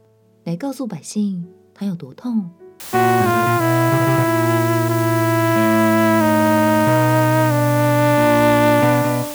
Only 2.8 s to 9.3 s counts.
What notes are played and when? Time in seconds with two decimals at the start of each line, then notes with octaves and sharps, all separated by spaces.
2.94 A#2 F#4
3.20 G#2
3.26 F4
3.33 A2
3.47 A#2
3.59 B2 E4
3.92 C3
3.99 B2
4.07 C3
4.18 B2
4.25 A#2
4.90 E4
5.56 A2
6.21 D#4
6.87 B2
7.51 D4
8.17 A#2
8.82 B2
9.04 B2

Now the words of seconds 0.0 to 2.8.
来告诉百姓他有多痛，